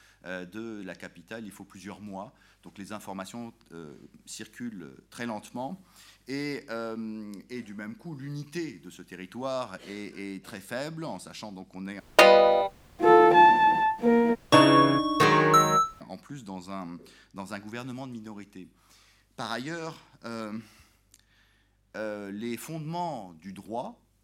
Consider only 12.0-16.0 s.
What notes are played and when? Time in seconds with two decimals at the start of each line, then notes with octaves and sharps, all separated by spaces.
12.19 G3 B3 F4 B4 D#5
13.01 F4 A4
13.34 A5
14.00 A#3 A#4
14.52 C#3 E3 D4 D#4 C#6
15.20 D#3 F#3 G#3
15.54 E6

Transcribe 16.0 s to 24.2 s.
en plus dans un gouvernement de minorité. Par ailleurs, les fondements du droit,